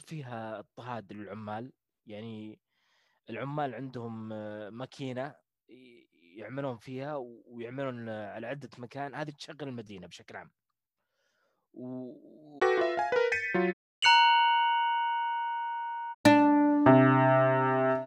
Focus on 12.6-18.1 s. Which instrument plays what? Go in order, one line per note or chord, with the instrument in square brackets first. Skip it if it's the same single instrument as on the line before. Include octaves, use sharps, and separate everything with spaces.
[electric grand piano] F#4 A4 B4 G5 D6 A#6
F4 B4 E5
F5 G#5
A#4 B4
G6 A6 B6 C#7 D#7
F#3 F4
[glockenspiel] A#5 F#6 C#7 F7 F#7
[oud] D4
[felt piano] C3